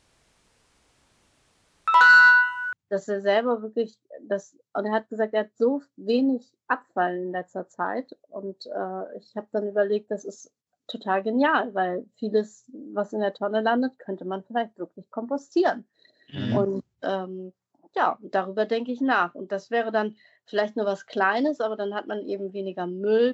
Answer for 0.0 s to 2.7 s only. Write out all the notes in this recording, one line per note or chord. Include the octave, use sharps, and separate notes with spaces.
E6
B5
F#6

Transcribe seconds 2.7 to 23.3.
dass er selber wirklich, das, und er hat gesagt, er hat so wenig Abfall in letzter Zeit. Und äh, ich habe dann überlegt, das ist total genial, weil vieles, was in der Tonne landet, könnte man vielleicht wirklich kompostieren. Mhm. Und ähm, ja, darüber denke ich nach. Und das wäre dann vielleicht nur was Kleines, aber dann hat man eben weniger Müll